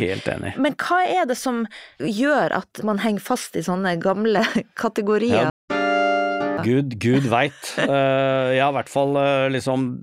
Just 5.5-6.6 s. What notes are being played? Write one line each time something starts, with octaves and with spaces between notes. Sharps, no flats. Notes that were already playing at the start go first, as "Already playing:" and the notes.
G3 D4 G#4 F5
G3 D4 G#4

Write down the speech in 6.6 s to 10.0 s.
Ja, gud, gud veit. uh, ja, i hvert fall uh, liksom